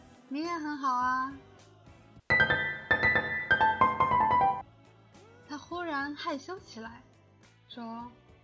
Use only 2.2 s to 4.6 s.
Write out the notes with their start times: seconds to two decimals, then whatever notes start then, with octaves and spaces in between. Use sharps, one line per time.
2.30 B6
2.40 G6
2.50 A6
2.91 A6
3.03 B6
3.15 A6
3.51 G6
3.61 A5
3.81 C6
4.00 C6
4.11 B5
4.20 A5
4.31 B5
4.41 G5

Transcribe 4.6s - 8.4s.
他忽然害羞起来，说